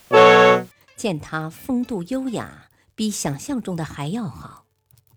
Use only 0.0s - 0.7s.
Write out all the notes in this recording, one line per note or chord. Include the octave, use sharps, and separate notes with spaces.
B2 F#3 A4 C#5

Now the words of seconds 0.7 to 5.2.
见他风度优雅，比想象中的还要好，